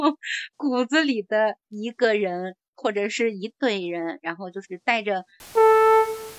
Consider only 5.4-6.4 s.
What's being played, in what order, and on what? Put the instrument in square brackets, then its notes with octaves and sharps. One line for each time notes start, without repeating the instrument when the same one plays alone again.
[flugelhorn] A4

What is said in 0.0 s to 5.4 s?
骨子里的一个人，或者是一队人，然后就是带着